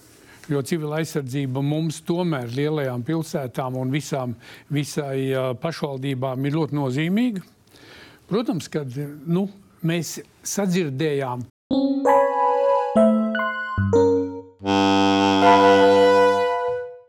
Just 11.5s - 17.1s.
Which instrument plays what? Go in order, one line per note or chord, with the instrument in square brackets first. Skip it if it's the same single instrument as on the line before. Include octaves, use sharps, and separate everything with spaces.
[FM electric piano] C4 C#4
B4 C#5 G#5 A5 B5
A3 C5 E5
C6 F#6
G2
C#4 A#4
[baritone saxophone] G2
[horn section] B4 [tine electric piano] F5 A5 B5